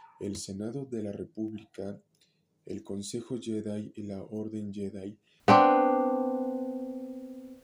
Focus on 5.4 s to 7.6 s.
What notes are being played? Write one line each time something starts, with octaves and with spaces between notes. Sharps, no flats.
B3 C4 D4